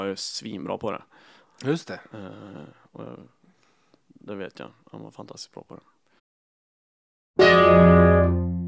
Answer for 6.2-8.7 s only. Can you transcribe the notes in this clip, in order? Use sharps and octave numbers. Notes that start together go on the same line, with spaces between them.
F2 F3 G#3 F#4 D5 D#5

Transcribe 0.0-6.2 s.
var ju svinbra på det. Just det. Jag- det vet jag, han var fantastiskt bra på det.